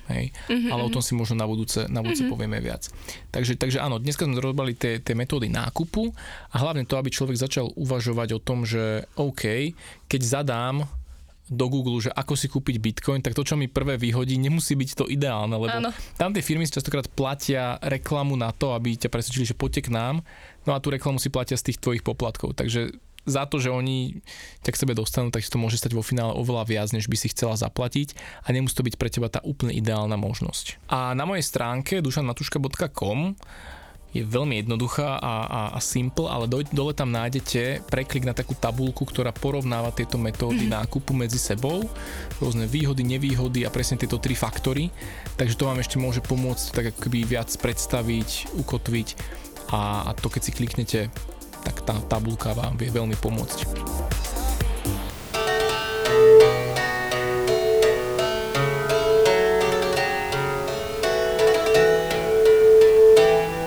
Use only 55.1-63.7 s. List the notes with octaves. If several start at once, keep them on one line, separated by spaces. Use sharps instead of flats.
A3 G4
F#4
G4
A3
B2 A4
B2 G4
B2 F#4
B2
A3
B2
A3
C#3
A3 E4
F#3 E4
C#3 G4
A4
G4
F#4
F#3 G4
C#3
A3
E3 F#4
A2 E4
F#4
E4
G4
E3 F#4
A2
A2
A2
E3 G4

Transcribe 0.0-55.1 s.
Hej. Uh-huh. Ale o tom si možno na budúce, na budúce uh-huh. povieme viac. Takže, takže áno, dneska sme rozbali tie, tie metódy nákupu a hlavne to, aby človek začal uvažovať o tom, že OK, keď zadám do Google, že ako si kúpiť Bitcoin, tak to, čo mi prvé vyhodí, nemusí byť to ideálne, lebo Áno. tam tie firmy častokrát platia reklamu na to, aby ťa presvedčili, že poďte k nám, no a tú reklamu si platia z tých tvojich poplatkov. Takže za to, že oni ťa k sebe dostanú, tak to môže stať vo finále oveľa viac, než by si chcela zaplatiť a nemusí to byť pre teba tá úplne ideálna možnosť. A na mojej stránke dušanmatuška.com je veľmi jednoduchá a, a, a simple, ale do, dole tam nájdete preklik na takú tabulku, ktorá porovnáva tieto metódy mm-hmm. nákupu medzi sebou, rôzne výhody, nevýhody a presne tieto tri faktory. Takže to vám ešte môže pomôcť tak akoby viac predstaviť, ukotviť a, a to keď si kliknete tak tá tabulka vám vie veľmi pomôcť.